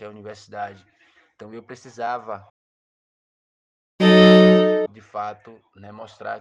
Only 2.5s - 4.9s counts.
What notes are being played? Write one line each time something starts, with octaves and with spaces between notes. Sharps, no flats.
F#3 D#4 A4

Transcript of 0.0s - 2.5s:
é a universidade. Então eu precisava,